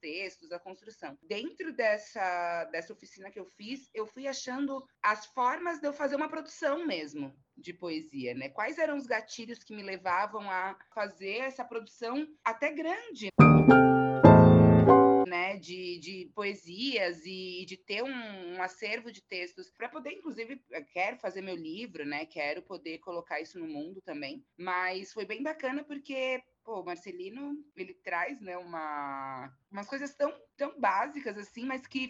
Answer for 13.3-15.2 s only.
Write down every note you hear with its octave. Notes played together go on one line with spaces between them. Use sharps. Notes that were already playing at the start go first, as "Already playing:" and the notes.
D#1 A#1 D#2 D#6 D7
C3 A4 G5 F6
E1 A2 E3 C5 D#5 A5
C#4 G4 B4 F#5 C6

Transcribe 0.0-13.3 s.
textos, da construção. Dentro dessa, dessa oficina que eu fiz, eu fui achando as formas de eu fazer uma produção mesmo, de poesia, né? Quais eram os gatilhos que me levavam a fazer essa produção até grande,